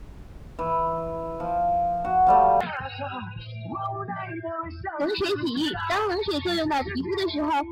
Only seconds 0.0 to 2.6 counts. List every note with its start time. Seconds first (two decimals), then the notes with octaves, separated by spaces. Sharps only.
0.59 E3
1.40 F3
2.05 F#4
2.27 F3 G3 A3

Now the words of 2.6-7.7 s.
冷水洗浴，当冷水作用到皮肤的时候，